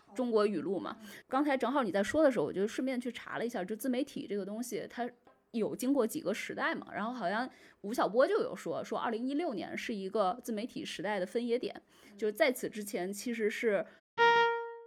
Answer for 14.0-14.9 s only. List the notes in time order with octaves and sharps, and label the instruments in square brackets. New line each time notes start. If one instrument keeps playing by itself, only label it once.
[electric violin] A#4